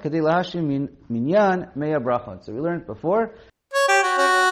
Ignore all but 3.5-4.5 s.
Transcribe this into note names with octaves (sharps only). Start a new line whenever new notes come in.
C#5
G4
F#4
C#4 F#4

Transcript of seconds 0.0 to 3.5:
kadi lahashim minyan mea brachot. So we learned before,